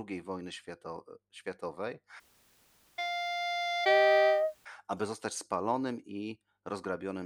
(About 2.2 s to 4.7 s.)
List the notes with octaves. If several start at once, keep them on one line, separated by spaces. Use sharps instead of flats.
F5
G4 D#5